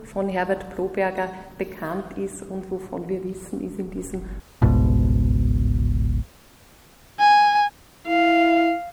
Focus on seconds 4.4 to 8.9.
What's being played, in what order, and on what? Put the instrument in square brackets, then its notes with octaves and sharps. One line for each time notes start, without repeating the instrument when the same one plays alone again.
[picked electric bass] G1 C#2 G#2 B2
[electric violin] G#5
[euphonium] E4 [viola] F5